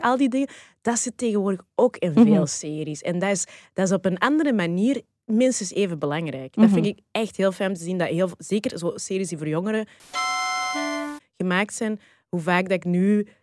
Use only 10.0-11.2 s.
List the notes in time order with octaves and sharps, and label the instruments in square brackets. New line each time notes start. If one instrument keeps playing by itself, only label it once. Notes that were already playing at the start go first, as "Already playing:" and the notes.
[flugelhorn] F#5 [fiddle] C6 [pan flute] E6
[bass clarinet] D4 [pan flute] E5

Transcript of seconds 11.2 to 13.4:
gemaakt zijn, hoe vaak dat ik nu